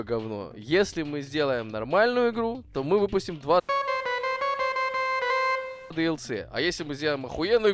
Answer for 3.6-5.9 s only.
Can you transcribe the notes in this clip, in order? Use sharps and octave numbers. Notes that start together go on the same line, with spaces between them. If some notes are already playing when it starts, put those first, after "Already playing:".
C#5
C5
B4
C5
C#5
C5
C5
C5
B4
C5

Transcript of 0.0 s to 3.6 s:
говно. Если мы сделаем нормальную игру, то мы выпустим два